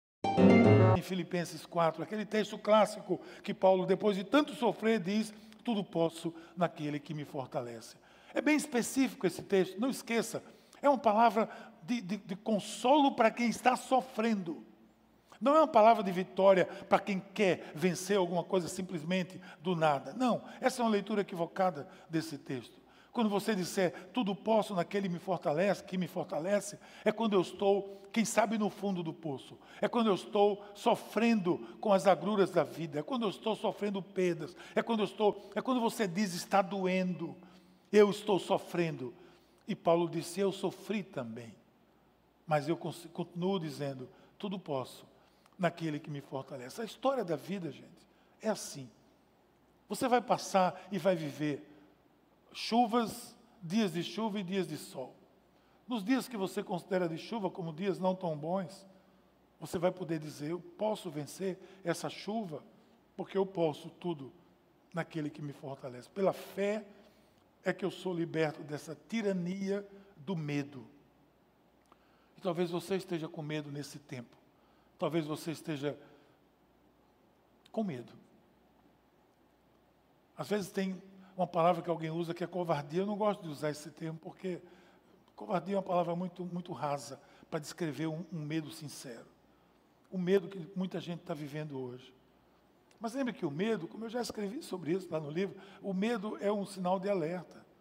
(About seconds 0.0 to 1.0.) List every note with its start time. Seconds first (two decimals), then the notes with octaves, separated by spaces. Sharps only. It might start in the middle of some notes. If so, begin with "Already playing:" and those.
0.24 G5
0.37 G2 C3 F#3
0.49 A#3 F5
0.64 A2 C#3
0.79 F#3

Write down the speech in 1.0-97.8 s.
em Filipenses 4, aquele texto clássico que Paulo, depois de tanto sofrer, diz: Tudo posso naquele que me fortalece. É bem específico esse texto, não esqueça, é uma palavra de, de, de consolo para quem está sofrendo. Não é uma palavra de vitória para quem quer vencer alguma coisa simplesmente do nada. Não, essa é uma leitura equivocada desse texto. Quando você disser tudo posso naquele me fortalece, que me fortalece, é quando eu estou, quem sabe, no fundo do poço. É quando eu estou sofrendo com as agruras da vida. É quando eu estou sofrendo perdas. É quando eu estou, é quando você diz está doendo. Eu estou sofrendo. E Paulo disse: Eu sofri também. Mas eu continuo dizendo: tudo posso naquele que me fortalece. A história da vida, gente, é assim. Você vai passar e vai viver chuvas, dias de chuva e dias de sol. Nos dias que você considera de chuva como dias não tão bons, você vai poder dizer: Eu posso vencer essa chuva, porque eu posso tudo naquele que me fortalece. Pela fé é que eu sou liberto dessa tirania do medo. E talvez você esteja com medo nesse tempo. Talvez você esteja com medo. Às vezes tem uma palavra que alguém usa que é covardia. Eu não gosto de usar esse termo porque Covardia é uma palavra muito, muito rasa para descrever um, um medo sincero. O medo que muita gente está vivendo hoje. Mas lembre que o medo, como eu já escrevi sobre isso lá no livro, o medo é um sinal de alerta.